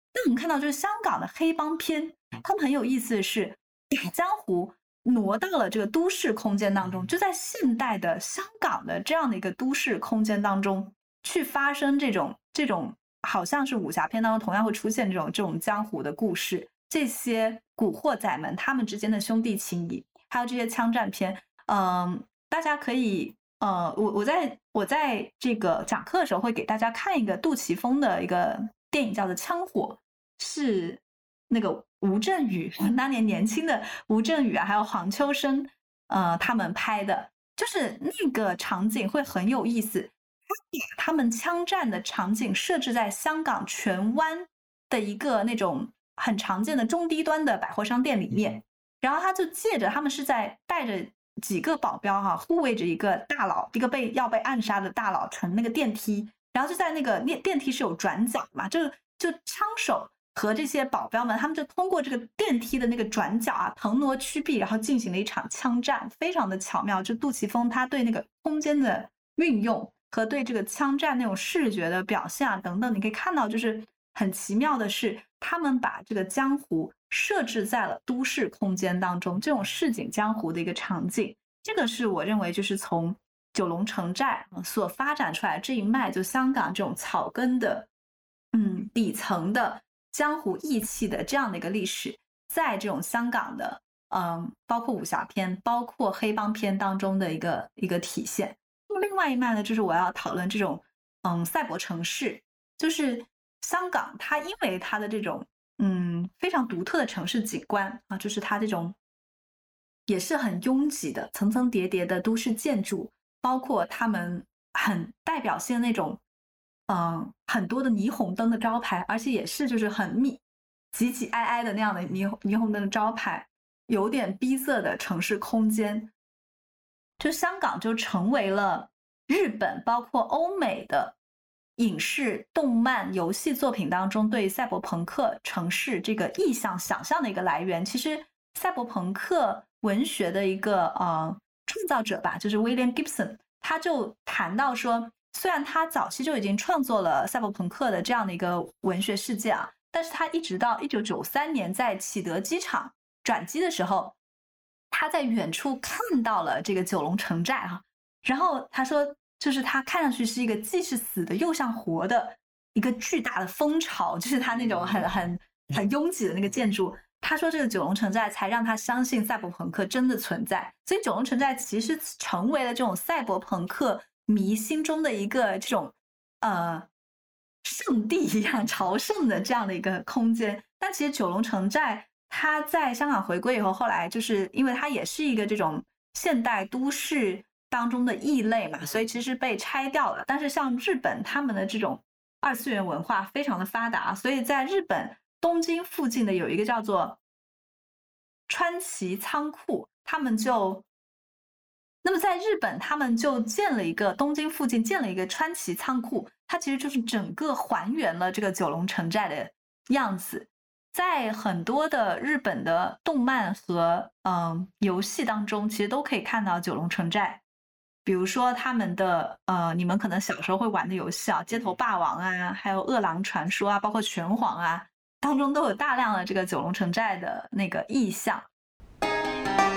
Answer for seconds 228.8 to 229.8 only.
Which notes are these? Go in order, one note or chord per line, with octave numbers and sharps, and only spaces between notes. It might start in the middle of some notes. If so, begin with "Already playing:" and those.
D#4 G#4
C4
G3
G4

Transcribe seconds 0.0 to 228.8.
那我们看到，就是香港的黑帮片，他们很有意思的是，把江湖挪到了这个都市空间当中，就在现代的香港的这样的一个都市空间当中去发生这种这种，好像是武侠片当中同样会出现这种这种江湖的故事，这些古惑仔们他们之间的兄弟情谊。还有这些枪战片，嗯，大家可以，呃，我我在我在这个讲课的时候会给大家看一个杜琪峰的一个电影，叫做《枪火》，是那个吴镇宇 当年年轻的吴镇宇啊，还有黄秋生，呃，他们拍的，就是那个场景会很有意思，他把他们枪战的场景设置在香港荃湾的一个那种很常见的中低端的百货商店里面。然后他就借着他们是在带着几个保镖哈，护卫着一个大佬，一个被要被暗杀的大佬乘那个电梯，然后就在那个电电梯是有转角嘛，就就枪手和这些保镖们，他们就通过这个电梯的那个转角啊，腾挪曲臂，然后进行了一场枪战，非常的巧妙。就杜琪峰他对那个空间的运用和对这个枪战那种视觉的表现啊等等，你可以看到，就是很奇妙的是，他们把这个江湖。设置在了都市空间当中，这种市井江湖的一个场景，这个是我认为就是从九龙城寨所发展出来这一脉，就香港这种草根的，嗯，底层的江湖义气的这样的一个历史。在这种香港的，嗯，包括武侠片、包括黑帮片当中的一个一个体现。那么另外一脉呢，就是我要讨论这种，嗯，赛博城市，就是香港，它因为它的这种，嗯，非常独特的城市景观啊，就是它这种也是很拥挤的、层层叠叠的都市建筑，包括他们很代表性那种。嗯，很多的霓虹灯的招牌，而且也是就是很密、挤挤挨挨的那样的霓霓虹灯的招牌，有点逼仄的城市空间，就香港就成为了日本包括欧美的影视、动漫、游戏作品当中对赛博朋克城市这个意象想象的一个来源。其实，赛博朋克文学的一个呃 创造者吧，就是 William Gibson，他就谈到说。虽然他早期就已经创作了赛博朋克的这样的一个文学世界啊，但是他一直到一九九三年在启德机场转机的时候，他在远处看到了这个九龙城寨哈，然后他说，就是它看上去是一个既是死的又像活的一个巨大的蜂巢，就是它那种很很很拥挤的那个建筑。他说这个九龙城寨才让他相信赛博朋克真的存在，所以九龙城寨其实成为了这种赛博朋克。迷心中的一个这种呃圣地一样朝圣的这样的一个空间，但其实九龙城寨它在香港回归以后，后来就是因为它也是一个这种现代都市当中的异类嘛，所以其实被拆掉了。但是像日本他们的这种二次元文化非常的发达，所以在日本东京附近的有一个叫做川崎仓库，他们就。那么在日本，他们就建了一个东京附近建了一个川崎仓库，它其实就是整个还原了这个九龙城寨的样子。在很多的日本的动漫和嗯游戏当中，其实都可以看到九龙城寨。比如说他们的呃，你们可能小时候会玩的游戏啊，《街头霸王》啊，还有《饿狼传说》啊，包括《拳皇》啊，当中都有大量的这个九龙城寨的那个意象。